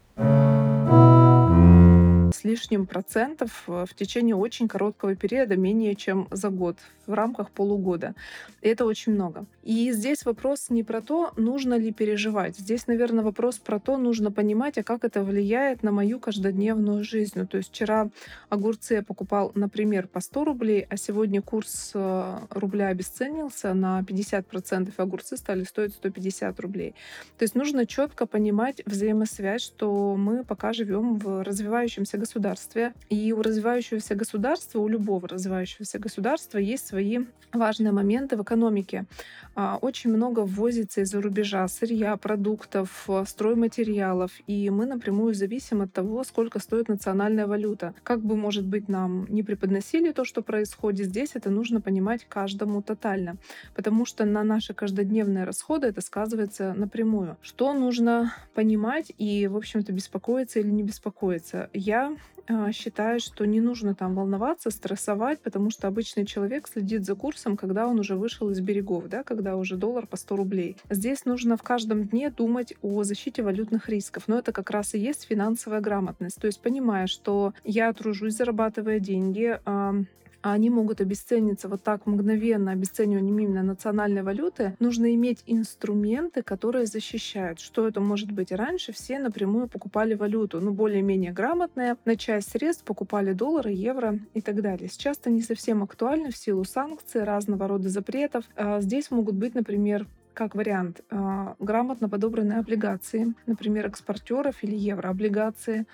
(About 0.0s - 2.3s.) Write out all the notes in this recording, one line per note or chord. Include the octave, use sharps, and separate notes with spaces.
C#3 A3
B2 E4
F2